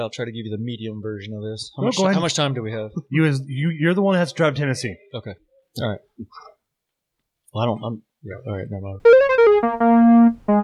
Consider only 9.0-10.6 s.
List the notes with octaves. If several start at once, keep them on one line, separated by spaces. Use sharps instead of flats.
A#4
C5
C#5
C5
A#4
G#4
A#3
A#3
G#3